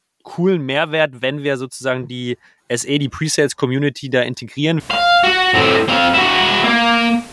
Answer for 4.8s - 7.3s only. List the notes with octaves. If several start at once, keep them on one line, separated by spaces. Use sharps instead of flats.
F5
F#4
A2 C4
C4 F5
E4 F#4
A#3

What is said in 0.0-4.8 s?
coolen Mehrwert, wenn wir sozusagen die SE, die Presales-Community da integrieren.